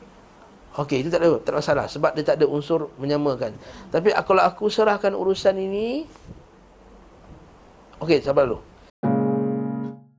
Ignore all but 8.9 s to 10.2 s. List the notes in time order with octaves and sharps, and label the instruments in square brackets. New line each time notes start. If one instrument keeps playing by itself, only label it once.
[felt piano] A#2 C#3 G#3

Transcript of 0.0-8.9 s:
Okey, itu tak ada, tak ada masalah. Sebab dia tak ada unsur menyamakan. Tapi kalau aku serahkan urusan ini Okey, sabar dulu.